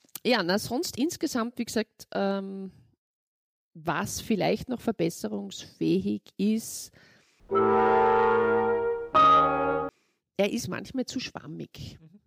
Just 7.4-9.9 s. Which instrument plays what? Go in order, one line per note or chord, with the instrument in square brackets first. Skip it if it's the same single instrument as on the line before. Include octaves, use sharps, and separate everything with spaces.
[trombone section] A2 [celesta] G4 E6 [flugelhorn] A#4
[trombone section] D#2 D#3 [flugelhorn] C#4 [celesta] D#5 [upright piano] D#6